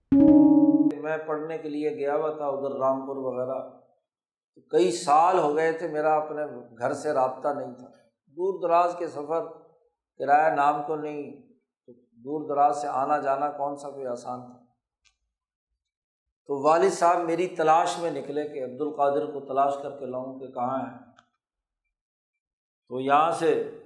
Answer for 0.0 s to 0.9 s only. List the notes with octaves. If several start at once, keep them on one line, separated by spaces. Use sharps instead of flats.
C#4
D#4
D4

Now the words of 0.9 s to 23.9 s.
میں پڑھنے کے لیے گیا ہوا تھا ادھر رامپور وغیرہ۔ تو کئی سال ہو گئے تھے، میرا اپنے گھر سے رابطہ نہیں تھا۔ دور دراز کے سفر، کرایہ نام کو نہیں، تو دور دراز سے آنا جانا کون سا کوئی آسان تھا؟ تو والد صاحب میری تلاش میں نکلے کہ عبد القادر کو تلاش کر کے لاؤں کہ کہاں ہے۔ تو یہاں سے